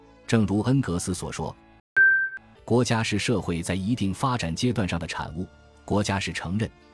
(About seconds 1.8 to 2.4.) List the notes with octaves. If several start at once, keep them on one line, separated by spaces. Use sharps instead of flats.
G6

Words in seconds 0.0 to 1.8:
正如恩格斯所说